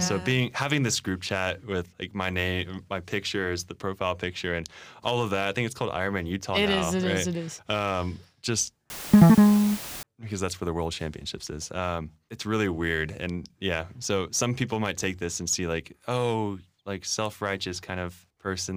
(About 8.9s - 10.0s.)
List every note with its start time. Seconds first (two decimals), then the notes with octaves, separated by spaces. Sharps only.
9.13 G#3
9.21 E3
9.29 A3
9.37 G#3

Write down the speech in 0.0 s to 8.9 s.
So being having this group chat with like my name, my pictures, the profile picture, and all of that. I think it's called Ironman Utah It now. is, it right? is, it is. Um, just